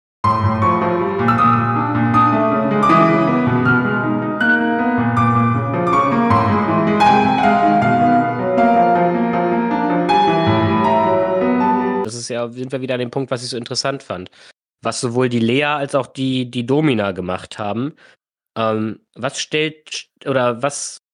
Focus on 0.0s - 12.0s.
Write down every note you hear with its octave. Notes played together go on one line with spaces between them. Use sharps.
A2 C6
A2
F3 C#6
F3
G3
A#2
E6
A#2 D#6
A#2
D4
A#2
D4 D#6
A3
C#3
G#3
D6
E3 D#6
C#3
B3
B2
B2 F6
G#3
D#4
D#4
A#3 F#6
A#3
B3
A#2
A#2 D6
A#2
C#3
F3
D6
C#3 C#6
A#3
A2 C6
G#3
E3
G#3
G#5
C3 G5
C3
F#5
G#3 F5
D#3
B2 F5
B3
B3
F#3
A#3 F5
F3
F3
A#3
F3
A#3
D4
F3
G3 G#5
E3
A2
G3
E4 A#5
F#3
F#3
B3
G3 A5
G3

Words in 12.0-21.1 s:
Das ist ja, sind wir wieder an dem Punkt, was ich so interessant fand. Was sowohl die Lea als auch die, die Domina gemacht haben. Ähm, was stellt oder was